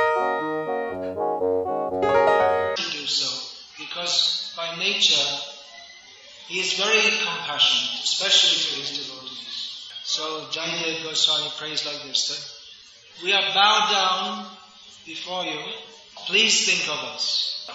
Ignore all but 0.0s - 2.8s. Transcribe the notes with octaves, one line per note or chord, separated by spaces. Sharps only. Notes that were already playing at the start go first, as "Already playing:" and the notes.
Already playing: A#4 D#5
A#3 C#4 F#4
D#3
A#3 C#4 F#4
F#2
D#3 G#3 C#4 F#4
F#2
D#3 G#3 C#4 F#4
F#2
G#4
C#5
F#3 C#4 G#4 A#4
A#4 D#5
F#2 C#5 F#5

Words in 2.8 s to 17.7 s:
to do so because by nature he is very compassionate, especially to his devotees. So Jayadev Goswami prays like this, that we are bowed down before you. Please think of us.